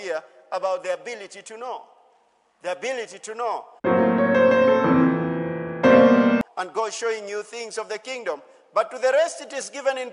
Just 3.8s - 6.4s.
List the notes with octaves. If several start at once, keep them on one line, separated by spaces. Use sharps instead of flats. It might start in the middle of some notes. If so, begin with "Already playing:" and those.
A2 F#3 A#3 C5
C#5
C5
C5
A4
F2 C3 E3
B2 G3 A#3 C5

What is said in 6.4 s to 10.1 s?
And God showing you things of the kingdom. But to the rest, it is given in